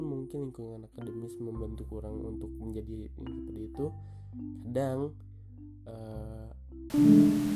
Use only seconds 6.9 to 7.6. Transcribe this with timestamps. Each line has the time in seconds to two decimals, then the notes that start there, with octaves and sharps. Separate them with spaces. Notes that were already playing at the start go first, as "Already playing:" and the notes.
6.94 D4
6.97 C3
7.01 E3
7.04 A3
7.08 G#3